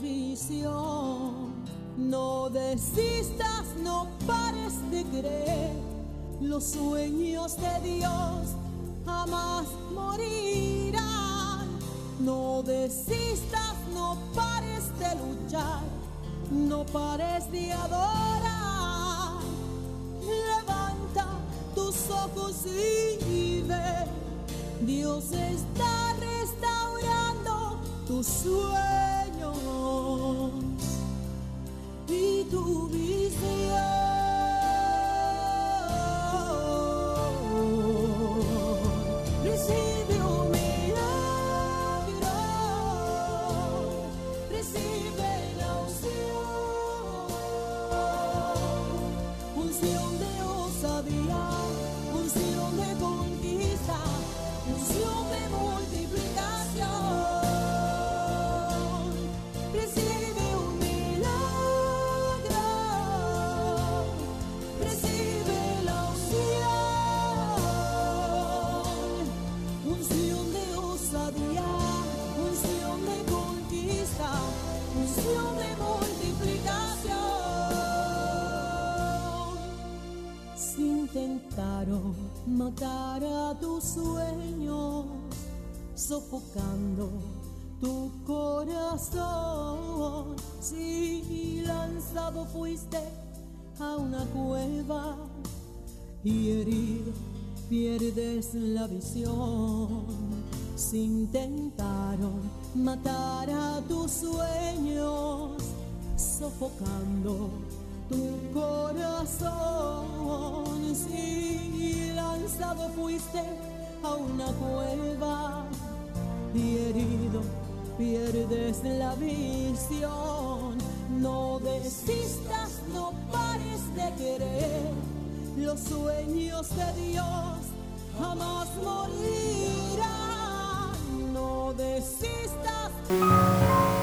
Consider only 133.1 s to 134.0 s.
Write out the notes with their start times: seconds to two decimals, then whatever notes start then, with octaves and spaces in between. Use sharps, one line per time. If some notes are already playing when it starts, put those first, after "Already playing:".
Already playing: F#3
133.22 D#6
133.30 A1
133.61 A1
133.69 C6